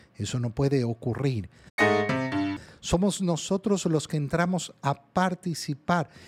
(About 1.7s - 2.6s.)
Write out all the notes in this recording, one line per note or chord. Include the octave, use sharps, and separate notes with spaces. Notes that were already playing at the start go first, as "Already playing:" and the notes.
G#2 G#3 A3 D#5 A#6 C#7
C3
G2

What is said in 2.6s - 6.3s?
Somos nosotros los que entramos a participar